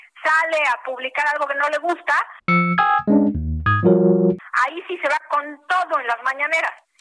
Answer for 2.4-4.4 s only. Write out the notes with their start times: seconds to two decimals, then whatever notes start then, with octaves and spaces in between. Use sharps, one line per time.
2.48 F3 E6 C#7
2.78 G5 G#5 D#6 E6 G#6
3.08 G#3 C#4 D4
3.35 D#2
3.66 G#2 D#6 G#6
3.83 F3 G3 F4 F#4 A#4 C#5